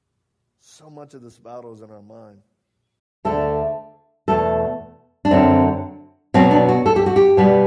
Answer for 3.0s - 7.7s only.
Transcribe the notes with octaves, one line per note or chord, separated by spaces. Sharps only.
D2 D3 A3 A4
E2 B2 A3 A4
D4
F#2 D3 F#3 C4
B2 F#3 B3 C4
D4
F#4
A4
G4
F#4
G4
B2 G3 B3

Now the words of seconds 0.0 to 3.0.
So much of this battle is in our mind.